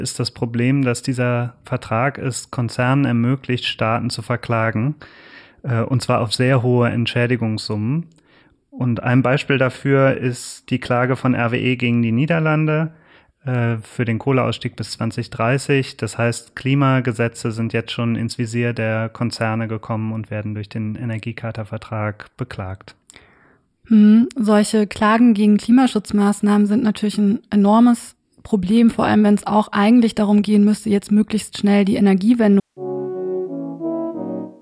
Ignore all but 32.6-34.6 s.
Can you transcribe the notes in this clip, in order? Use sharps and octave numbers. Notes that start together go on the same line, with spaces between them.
C#3 G#3 C#4 F#4
D#3 F#3 C#4
E3 A#3 C#4
D#3 A#3 C#4 E4
A#2 F#3 A#3 C#4 D#4